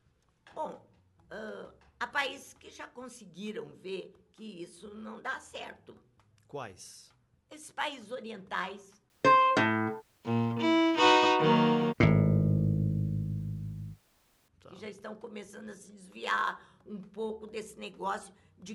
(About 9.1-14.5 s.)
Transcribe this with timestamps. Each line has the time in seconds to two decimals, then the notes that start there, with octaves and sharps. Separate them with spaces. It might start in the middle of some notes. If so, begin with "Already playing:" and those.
9.25 C5
9.57 A2
10.25 A#2
10.60 E4
10.98 D#4 F#4 B4
11.40 D#3 F#3 A#3
12.00 G#1 A2